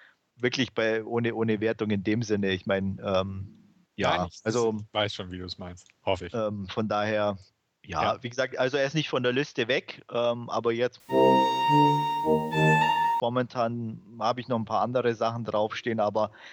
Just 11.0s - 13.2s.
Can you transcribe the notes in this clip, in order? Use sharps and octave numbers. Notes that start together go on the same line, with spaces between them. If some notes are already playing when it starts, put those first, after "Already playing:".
C2 C3 A#5
D2 D3
D#2 D#3
D#2 D#3 A5
A#5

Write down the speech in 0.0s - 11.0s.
wirklich bei, ohne, ohne Wertung in dem Sinne. Ich meine, ähm, ja, Nein, ich also. weiß schon, wie du es meinst. Hoffe ich. Ähm, von daher, ja, ja, wie gesagt, also er ist nicht von der Liste weg, ähm, aber jetzt